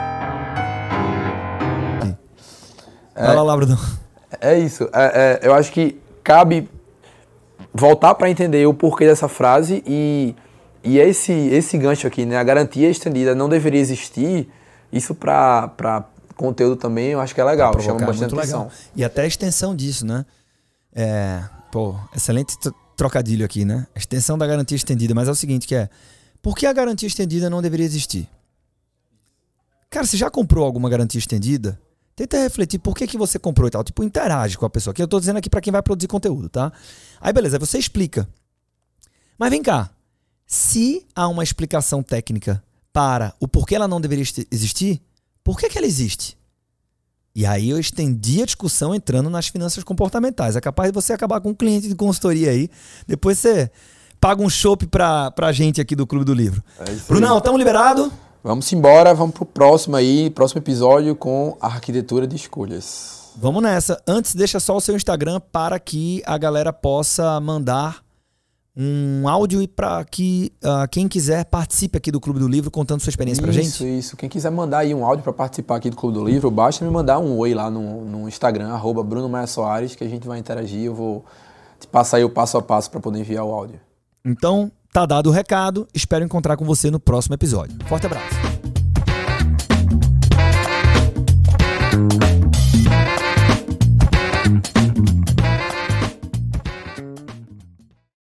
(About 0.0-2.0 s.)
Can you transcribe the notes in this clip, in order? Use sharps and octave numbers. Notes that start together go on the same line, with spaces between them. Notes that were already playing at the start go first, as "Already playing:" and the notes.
Already playing: E1 G5
D2 C#3
G#1 F#5
F#2 C#3 E3 G3
F#1
E2 C3 D#3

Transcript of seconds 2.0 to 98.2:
pegando aqui. Fala lá, Bruno. É isso. É, é, eu acho que cabe voltar para entender o porquê dessa frase e, e esse, esse gancho aqui, né? A garantia estendida não deveria existir. Isso para conteúdo também eu acho que é legal, chama bastante muito atenção. legal. E até a extensão disso, né? É, pô, excelente tro- trocadilho aqui, né? A extensão da garantia estendida, mas é o seguinte que é, por que a garantia estendida não deveria existir? Cara, você já comprou alguma garantia estendida? Tenta refletir por que, que você comprou e tal. Tipo, interage com a pessoa. Que eu tô dizendo aqui para quem vai produzir conteúdo, tá? Aí beleza, você explica. Mas vem cá. Se há uma explicação técnica para o porquê ela não deveria existir, por que, que ela existe? E aí eu estendi a discussão entrando nas finanças comportamentais. É capaz de você acabar com um cliente de consultoria aí. Depois você paga um chopp pra, pra gente aqui do Clube do Livro. É isso. Brunão, estamos liberados? Vamos embora, vamos pro próximo aí, próximo episódio com a arquitetura de escolhas. Vamos nessa. Antes, deixa só o seu Instagram para que a galera possa mandar um áudio e para que ah, quem quiser participe aqui do Clube do Livro contando sua experiência pra Isso, gente. isso. Quem quiser mandar aí um áudio para participar aqui do Clube do Livro, basta me mandar um oi lá no, no Instagram, arroba Bruno Maia Soares, que a gente vai interagir. Eu vou te passar aí o passo a passo para poder enviar o áudio. Então, tá dado o recado. Espero encontrar com você no próximo episódio. Forte abraço.